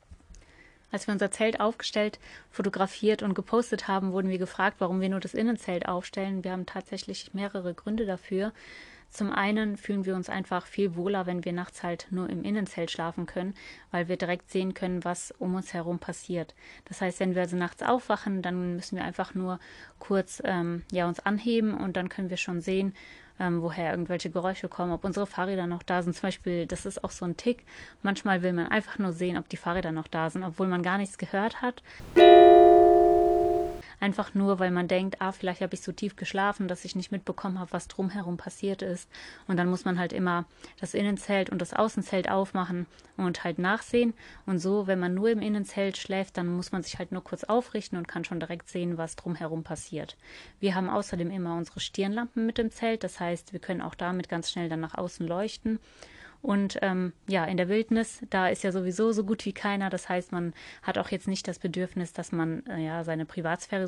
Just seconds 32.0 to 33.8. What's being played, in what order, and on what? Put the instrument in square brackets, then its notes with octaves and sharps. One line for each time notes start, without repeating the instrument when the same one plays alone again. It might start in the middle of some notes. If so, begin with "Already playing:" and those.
[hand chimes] F4 F#4 G#4 D#5 F5